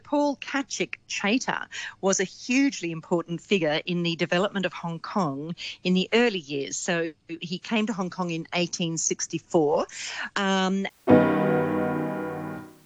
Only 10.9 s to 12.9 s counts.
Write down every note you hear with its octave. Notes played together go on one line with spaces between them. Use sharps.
G2 D#3 B3 C#4 D#4 F#4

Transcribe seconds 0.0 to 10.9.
Paul Catchick Chater was a hugely important figure in the development of Hong Kong in the early years. So he came to Hong Kong in 1864, um,